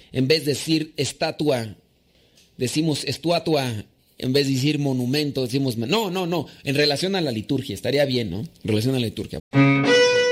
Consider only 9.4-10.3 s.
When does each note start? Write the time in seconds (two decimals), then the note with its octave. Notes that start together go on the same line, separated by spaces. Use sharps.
9.53 C#3
9.87 B4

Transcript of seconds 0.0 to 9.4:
En vez de decir estatua decimos estatua. En vez de decir monumento, decimos... No, no, no. En relación a la liturgia. Estaría bien, ¿no? En relación a la liturgia.